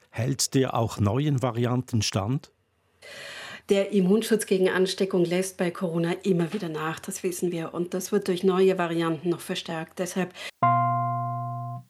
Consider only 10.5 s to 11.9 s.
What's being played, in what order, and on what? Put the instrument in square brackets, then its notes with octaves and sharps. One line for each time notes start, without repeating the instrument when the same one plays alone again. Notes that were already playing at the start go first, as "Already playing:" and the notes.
[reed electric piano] B2 F5 C6